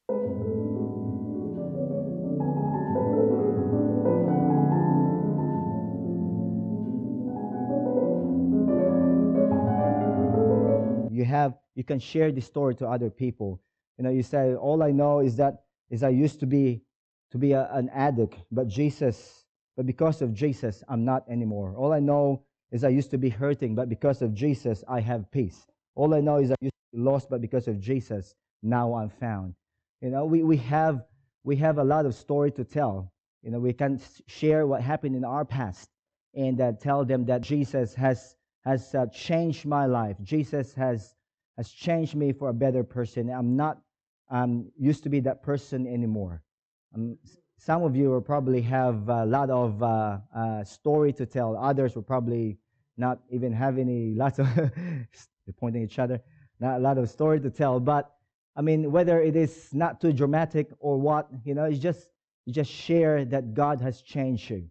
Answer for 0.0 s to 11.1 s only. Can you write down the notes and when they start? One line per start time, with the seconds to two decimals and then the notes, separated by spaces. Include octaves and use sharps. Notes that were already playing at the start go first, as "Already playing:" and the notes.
0.09 G#3 B4
0.25 A2
0.41 A2 A4
0.58 D4
0.74 G#3 F#4
0.92 A2
1.07 A2
1.25 D4
1.34 F#4
1.41 F3 G#4
1.57 D3 D5
1.74 B3 C#5
1.91 G#3 C#5
2.08 F3
2.24 D3 D5
2.40 B3 G#5
2.56 G#3 G#5
2.67 G#5
2.73 F#3 A5
2.89 A2
2.95 B4
3.06 D4
3.13 A4
3.18 B4
3.23 B3
3.31 F#4
3.39 F#3 G#4
3.56 A2
3.73 D4
3.89 B3
4.05 F3 B4
4.22 D3
4.28 F#5
4.39 D3
4.50 G#5
4.55 G#3
4.72 F3 A5
4.88 D3
5.05 D3
5.21 G#3
5.38 F3 A5
5.55 A2
5.71 C#4
5.87 A3
6.04 F3
6.20 A2
6.37 C#4
6.54 A3
6.70 G#3
6.87 B2
7.03 D4
7.19 B3
7.28 F#5
7.36 G#3 G#5
7.52 B2 F#5
7.69 D4 C#5
7.86 B3 B4
7.97 B4
8.02 F3 C#5
8.19 F2
8.36 F2
8.52 G#3
8.68 F3 D5
8.78 C#5
8.85 F2 D5
9.01 F2 D5
9.18 G#3
9.34 G#3 C#5
9.51 A2 G#5
9.67 A2 F#5
9.78 D5
9.84 D4 F5
10.01 G#3 F5
10.17 A2 G#4
10.34 A2 A4
10.50 D4 B4
10.61 D5
10.67 A3 C#5
10.83 B2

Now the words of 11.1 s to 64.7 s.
You have, you can share the story to other people. You know, you say, all I know is that, is I used to be, to be a, an addict, but Jesus, but because of Jesus, I'm not anymore. All I know is I used to be hurting, but because of Jesus, I have peace. All I know is I used to be lost, but because of Jesus, now I'm found. You know, we, we have we have a lot of story to tell. You know, we can share what happened in our past and uh, tell them that Jesus has has uh, changed my life. Jesus has has changed me for a better person. I'm not um, used to be that person anymore. Um, some of you will probably have a lot of uh, uh story to tell. Others will probably not even have any lots of pointing each other. Not a lot of story to tell, but I mean, whether it is not too dramatic or what, you know, it's just, you just share that God has changed you.